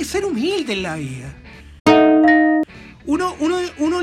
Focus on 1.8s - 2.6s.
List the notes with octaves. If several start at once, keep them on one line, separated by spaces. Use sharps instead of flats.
D#4 A4 E5 F#5
F5 A#6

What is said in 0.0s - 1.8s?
ser humilde en la vida